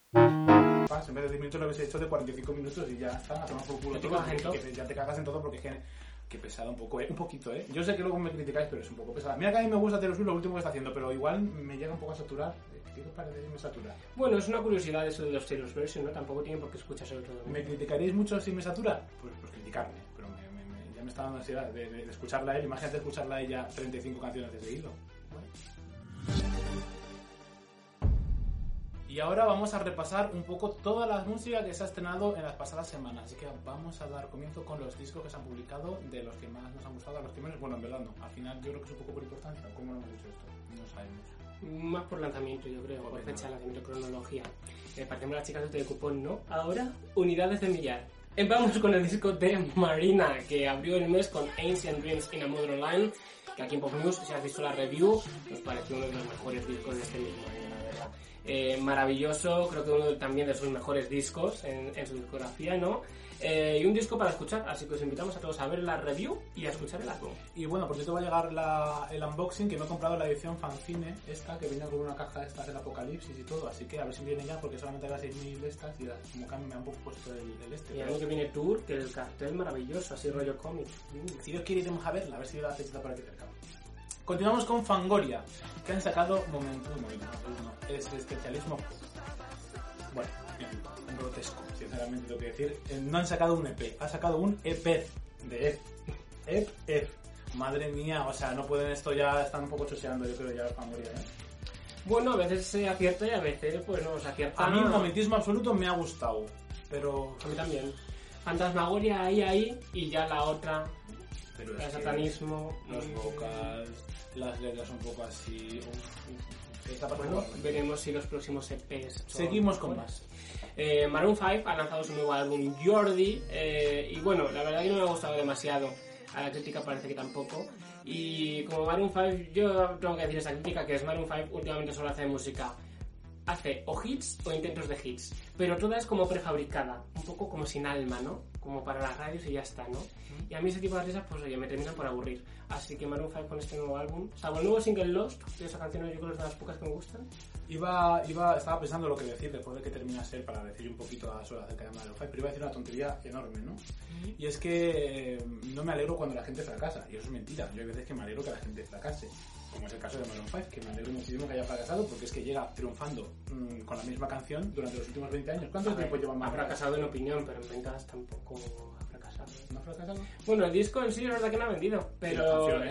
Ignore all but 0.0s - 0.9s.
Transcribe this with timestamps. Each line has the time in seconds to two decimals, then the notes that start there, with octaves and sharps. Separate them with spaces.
0.15 A#2 D#3
0.48 G#2 A#3 E4 G#4